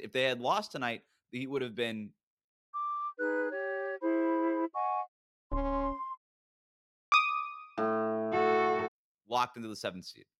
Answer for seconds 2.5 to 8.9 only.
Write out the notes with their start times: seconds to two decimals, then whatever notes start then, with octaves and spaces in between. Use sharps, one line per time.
2.73 D6
3.18 D#4 G#4 B4 F#6
3.50 G4 C#5
4.01 E4 G#4 C5 B5
4.74 D#5 F#5 G#5 C#6
5.52 D1 C#4 C6
7.12 D6 D#6
7.78 A2
8.32 F#4 A4